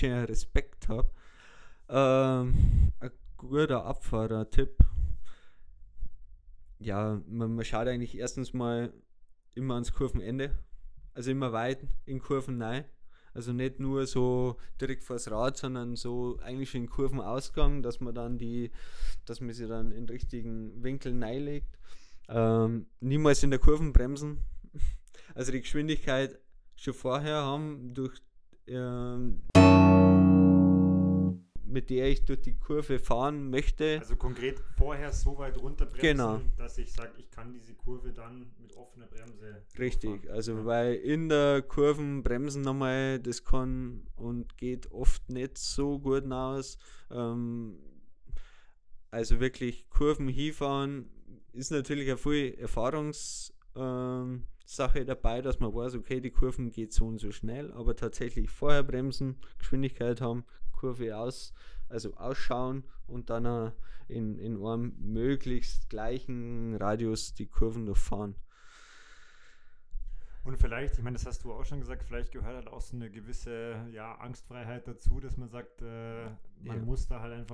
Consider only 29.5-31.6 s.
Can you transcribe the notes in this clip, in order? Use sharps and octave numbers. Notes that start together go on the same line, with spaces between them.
F#2 D#3 C#4 E5 A5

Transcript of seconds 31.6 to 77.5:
mit der ich durch die Kurve fahren möchte. Also konkret vorher so weit runterbremsen, genau. dass ich sage, ich kann diese Kurve dann mit offener Bremse. Richtig, fahren. also ja. weil in der Kurven bremsen nochmal, das kann und geht oft nicht so gut aus. Ähm, also wirklich Kurven hinfahren ist natürlich eine viel Erfahrungs- ähm, Sache dabei, dass man weiß, okay, die Kurven geht so und so schnell, aber tatsächlich vorher bremsen, Geschwindigkeit haben, Kurve aus, also ausschauen und dann in, in einem möglichst gleichen Radius die Kurven durchfahren. Und vielleicht, ich meine, das hast du auch schon gesagt, vielleicht gehört halt auch so eine gewisse ja, Angstfreiheit dazu, dass man sagt, äh, man ja. muss da halt einfach.